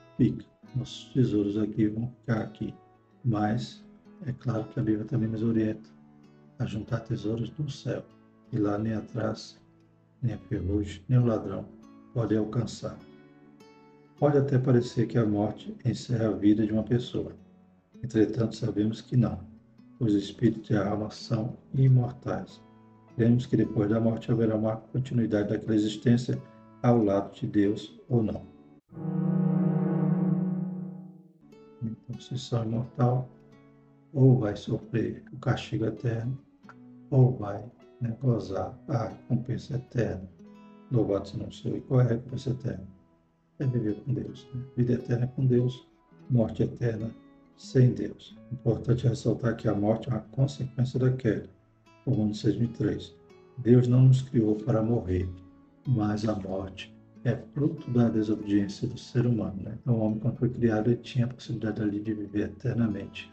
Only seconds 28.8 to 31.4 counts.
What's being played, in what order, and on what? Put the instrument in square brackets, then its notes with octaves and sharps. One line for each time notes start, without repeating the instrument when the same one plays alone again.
[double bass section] D#3 E3 F#3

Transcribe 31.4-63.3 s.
Então, se são imortal, ou vai sofrer o castigo eterno, ou vai né, gozar a recompensa eterna. Louvado seja o Senhor. E qual é a recompensa eterna? É viver com Deus. Né? Vida eterna com Deus, morte eterna sem Deus. Importante ressaltar que a morte é uma consequência da queda. Romanos 6.3. Deus não nos criou para morrer, mas a morte é fruto da desobediência do ser humano. Né? Então, o homem, quando foi criado, ele tinha a possibilidade ali de viver eternamente.